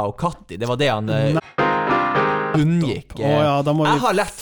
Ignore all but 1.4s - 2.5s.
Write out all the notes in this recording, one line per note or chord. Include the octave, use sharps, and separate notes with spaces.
D#3 G#3 C4 F4 A#4
C3 G3 D4 F4
D#3 G#3 C4 G4 A#4